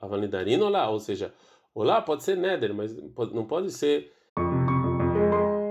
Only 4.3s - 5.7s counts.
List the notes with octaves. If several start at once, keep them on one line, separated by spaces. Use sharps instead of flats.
F2 C#6
C3
C3 C#6
F2
F2
G#3
G#3 C6